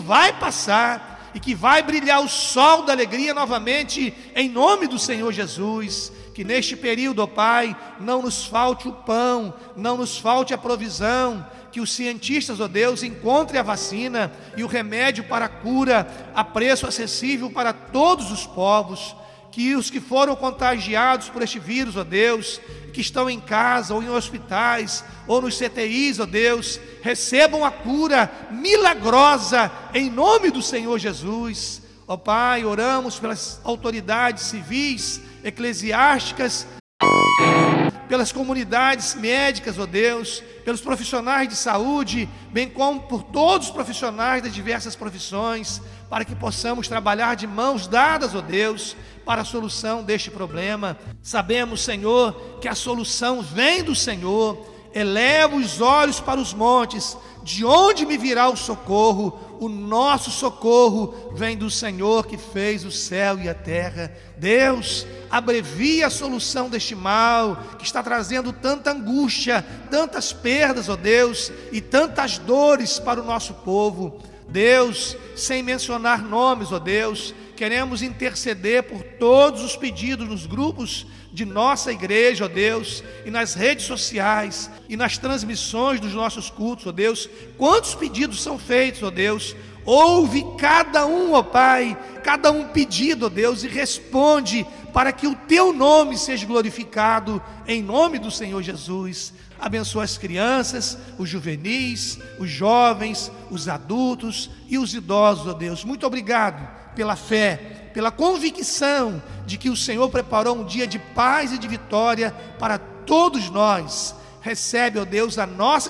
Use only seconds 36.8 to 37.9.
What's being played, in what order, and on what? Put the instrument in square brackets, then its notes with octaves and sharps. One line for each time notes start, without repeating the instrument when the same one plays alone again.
[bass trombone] F#1 [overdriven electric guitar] B5 [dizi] C#6
[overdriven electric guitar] C3 D#3 [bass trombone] E3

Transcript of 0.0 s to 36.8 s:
vai passar e que vai brilhar o sol da alegria novamente, em nome do Senhor Jesus. Que neste período, ó Pai, não nos falte o pão, não nos falte a provisão, que os cientistas, ó Deus, encontrem a vacina e o remédio para a cura a preço acessível para todos os povos. Que os que foram contagiados por este vírus, ó Deus, que estão em casa ou em hospitais ou nos CTIs, ó Deus, recebam a cura milagrosa em nome do Senhor Jesus. Ó Pai, oramos pelas autoridades civis, eclesiásticas,